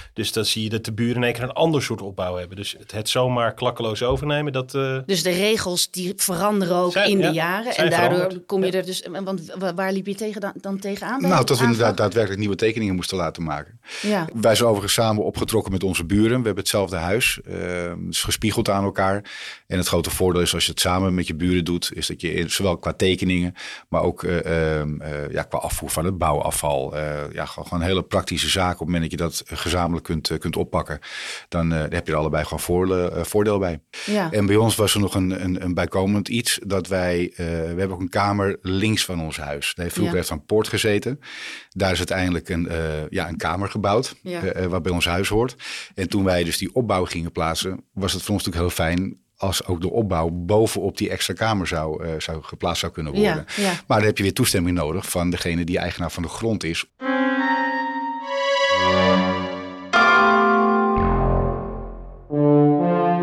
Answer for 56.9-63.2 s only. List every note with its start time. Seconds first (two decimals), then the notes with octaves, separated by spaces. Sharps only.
57.01 C4 C#4
57.40 A#5
58.20 C#5 B5
58.67 F#2 D5
59.93 A3 B3 F4 G4 D6
60.96 F1
62.31 D3
62.79 F3